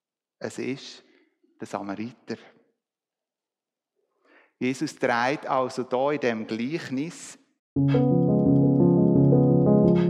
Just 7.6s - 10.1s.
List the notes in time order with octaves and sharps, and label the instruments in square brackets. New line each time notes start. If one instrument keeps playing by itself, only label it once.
[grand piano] C#3
B3
F3
G#3
C#3
B3
F3
G#3
C#3
B3
F3
G#3
F3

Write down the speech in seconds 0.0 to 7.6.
Es ist der Samariter. Jesus dreht also da in dem Gleichnis